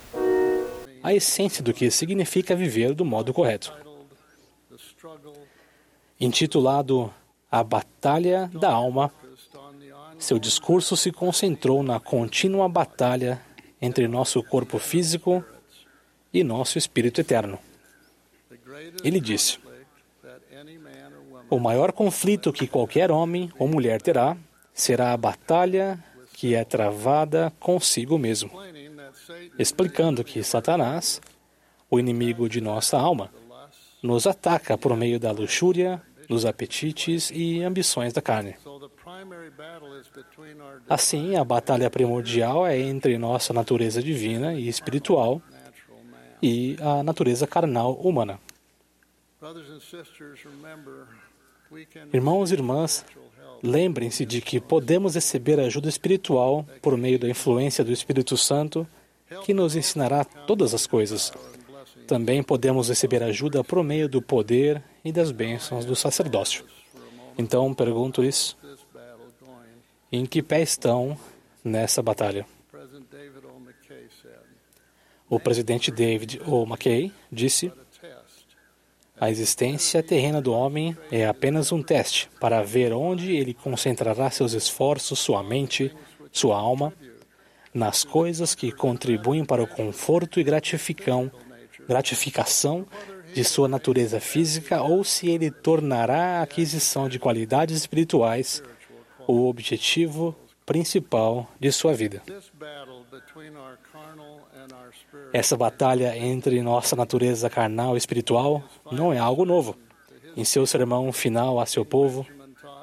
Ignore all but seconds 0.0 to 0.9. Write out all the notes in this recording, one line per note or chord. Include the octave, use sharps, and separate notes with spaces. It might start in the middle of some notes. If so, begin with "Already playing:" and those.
B2 A#3 D#4 F#4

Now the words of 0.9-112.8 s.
a essência do que significa viver do modo correto. Intitulado A Batalha da Alma, seu discurso se concentrou na contínua batalha entre nosso corpo físico e nosso espírito eterno. Ele disse: O maior conflito que qualquer homem ou mulher terá será a batalha que é travada consigo mesmo, explicando que Satanás, o inimigo de nossa alma, nos ataca por meio da luxúria, dos apetites e ambições da carne. Assim, a batalha primordial é entre nossa natureza divina e espiritual e a natureza carnal humana. Irmãos e irmãs, lembrem-se de que podemos receber ajuda espiritual por meio da influência do Espírito Santo, que nos ensinará todas as coisas. Também podemos receber ajuda por meio do poder e das bênçãos do sacerdócio. Então, battle going. em que pé estão nessa batalha. O. Presidente David O. McKay disse: "But a existência terrena do homem é apenas um teste para ver onde ele concentrará seus esforços, sua mente, sua alma, nas coisas que contribuem para o conforto e gratificam, gratificação de sua natureza física ou se ele tornará a aquisição de qualidades espirituais o objetivo principal de sua vida. Essa batalha entre nossa natureza carnal e espiritual não é algo novo. Em seu sermão final a seu povo,